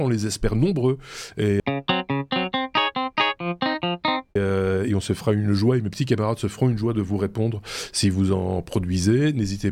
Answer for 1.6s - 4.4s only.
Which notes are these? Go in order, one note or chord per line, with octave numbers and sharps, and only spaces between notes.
C#3
F#3 C4
C#3
F#3 C4
C4
D#4 G#4 C#5
C4
D#4 G#4 C#5
F3
C4 D#4
F3
C4 D#4